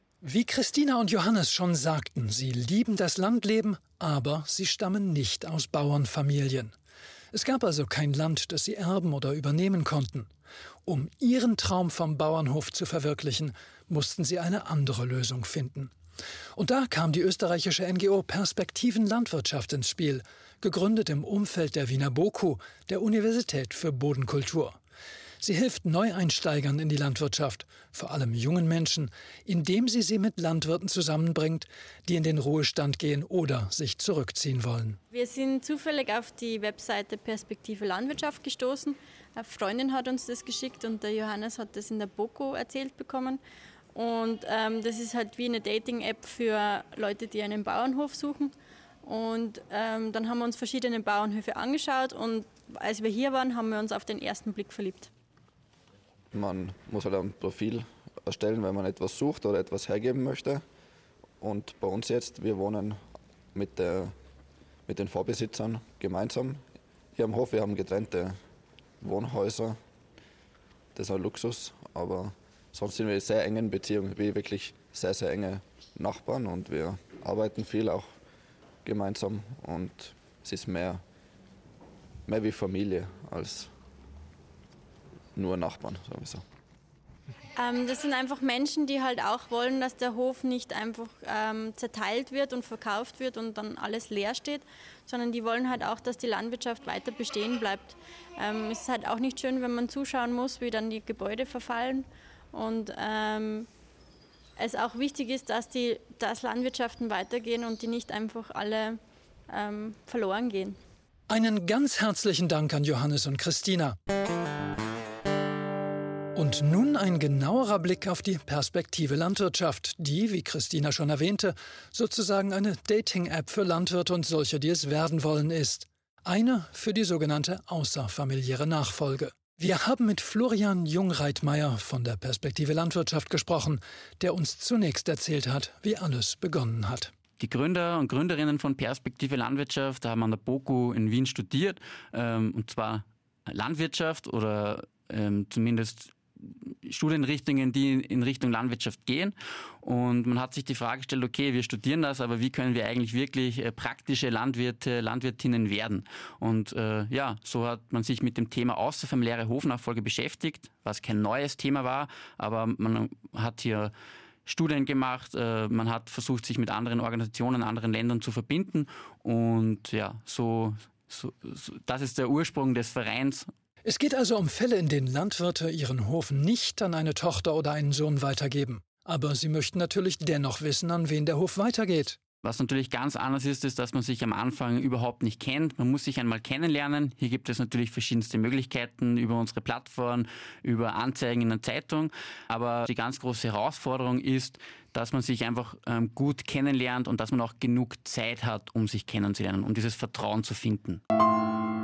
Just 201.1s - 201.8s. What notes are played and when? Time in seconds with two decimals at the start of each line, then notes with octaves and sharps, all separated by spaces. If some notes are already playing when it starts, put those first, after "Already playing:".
Already playing: A2 E5 F5
201.20 C6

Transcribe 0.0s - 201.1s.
Wie Christina und Johannes schon sagten, sie lieben das Landleben, aber sie stammen nicht aus Bauernfamilien. Es gab also kein Land, das sie erben oder übernehmen konnten. Um ihren Traum vom Bauernhof zu verwirklichen, mussten sie eine andere Lösung finden. Und da kam die österreichische NGO Perspektiven Landwirtschaft ins Spiel, gegründet im Umfeld der Wiener BOKU, der Universität für Bodenkultur. Sie hilft Neueinsteigern in die Landwirtschaft, vor allem jungen Menschen, indem sie sie mit Landwirten zusammenbringt, die in den Ruhestand gehen oder sich zurückziehen wollen. Wir sind zufällig auf die Webseite Perspektive Landwirtschaft gestoßen. Eine Freundin hat uns das geschickt und der Johannes hat das in der Boko erzählt bekommen. Und ähm, das ist halt wie eine Dating-App für Leute, die einen Bauernhof suchen. Und ähm, dann haben wir uns verschiedene Bauernhöfe angeschaut und als wir hier waren, haben wir uns auf den ersten Blick verliebt. Man muss halt ein Profil erstellen, wenn man etwas sucht oder etwas hergeben möchte. Und bei uns jetzt, wir wohnen mit, der, mit den Vorbesitzern gemeinsam hier am Hof. Wir haben getrennte Wohnhäuser. Das ist ein Luxus, aber sonst sind wir in sehr engen Beziehungen, wie wirklich sehr, sehr enge Nachbarn und wir arbeiten viel auch gemeinsam und es ist mehr, mehr wie Familie als nur Nachbarn, sagen wir so. Ähm, das sind einfach Menschen, die halt auch wollen, dass der Hof nicht einfach ähm, zerteilt wird und verkauft wird und dann alles leer steht, sondern die wollen halt auch, dass die Landwirtschaft weiter bestehen bleibt. Ähm, es ist halt auch nicht schön, wenn man zuschauen muss, wie dann die Gebäude verfallen und ähm, es auch wichtig ist, dass die dass Landwirtschaften weitergehen und die nicht einfach alle ähm, verloren gehen. Einen ganz herzlichen Dank an Johannes und Christina. Und nun ein genauerer Blick auf die Perspektive Landwirtschaft, die, wie Christina schon erwähnte, sozusagen eine Dating-App für Landwirte und solche, die es werden wollen, ist. Eine für die sogenannte außerfamiliäre Nachfolge. Wir haben mit Florian Jungreitmeier von der Perspektive Landwirtschaft gesprochen, der uns zunächst erzählt hat, wie alles begonnen hat. Die Gründer und Gründerinnen von Perspektive Landwirtschaft haben an der BOKU in Wien studiert, ähm, und zwar Landwirtschaft oder ähm, zumindest Studienrichtungen, die in Richtung Landwirtschaft gehen. Und man hat sich die Frage gestellt, okay, wir studieren das, aber wie können wir eigentlich wirklich äh, praktische Landwirte, Landwirtinnen werden? Und äh, ja, so hat man sich mit dem Thema außerfamiliäre Hofnachfolge beschäftigt, was kein neues Thema war, aber man hat hier Studien gemacht, äh, man hat versucht, sich mit anderen Organisationen, anderen Ländern zu verbinden und ja, so, so, so das ist der Ursprung des Vereins es geht also um Fälle, in denen Landwirte ihren Hof nicht an eine Tochter oder einen Sohn weitergeben. Aber sie möchten natürlich dennoch wissen, an wen der Hof weitergeht. Was natürlich ganz anders ist, ist, dass man sich am Anfang überhaupt nicht kennt. Man muss sich einmal kennenlernen. Hier gibt es natürlich verschiedenste Möglichkeiten über unsere Plattform, über Anzeigen in der Zeitung. Aber die ganz große Herausforderung ist, dass man sich einfach ähm, gut kennenlernt und dass man auch genug Zeit hat, um sich kennenzulernen, um dieses Vertrauen zu finden.